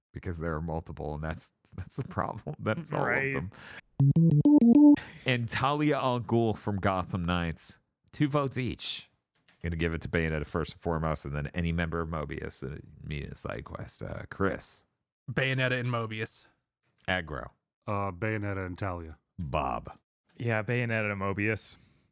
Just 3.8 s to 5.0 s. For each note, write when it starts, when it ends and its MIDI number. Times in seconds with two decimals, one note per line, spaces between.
4.00 4.11 49
4.16 4.30 52
4.31 4.41 50
4.45 4.58 62
4.61 4.73 58
4.75 4.94 62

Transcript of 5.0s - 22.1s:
And Talia al Ghul from Gotham Knights. Two votes each. Going to give it to Bayonetta first and foremost, and then any member of Mobius uh, meet in a side quest. Uh, Chris, Bayonetta and Mobius. Aggro, uh, Bayonetta and Talia. Bob. Yeah, Bayonetta and Mobius.